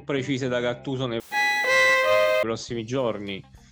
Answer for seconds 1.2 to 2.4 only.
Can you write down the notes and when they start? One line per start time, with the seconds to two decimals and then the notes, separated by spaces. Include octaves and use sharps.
1.33 G#5 B6
1.67 C5 B6
2.05 C5 D#5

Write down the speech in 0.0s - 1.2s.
precise da Gattuso nei